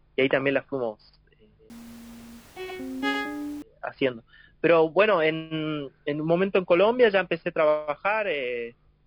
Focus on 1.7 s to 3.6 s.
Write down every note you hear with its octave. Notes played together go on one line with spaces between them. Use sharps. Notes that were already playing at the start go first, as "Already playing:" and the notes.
Already playing: A#3
F#4
C4
C#4 G#4
D4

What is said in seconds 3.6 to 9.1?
haciendo. Pero bueno, en, en un momento en Colombia ya empecé a trabajar eh,